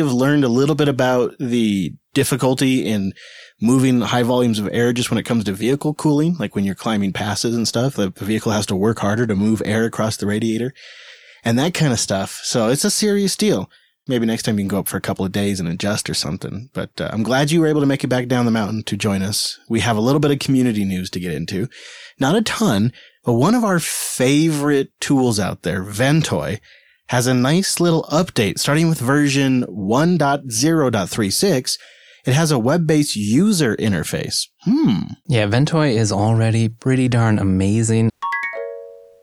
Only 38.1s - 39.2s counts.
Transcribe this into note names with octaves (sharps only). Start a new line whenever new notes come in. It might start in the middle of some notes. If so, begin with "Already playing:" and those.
A#5 C#6
G#6 B6
A#6 C#7
A#4 C#5 E5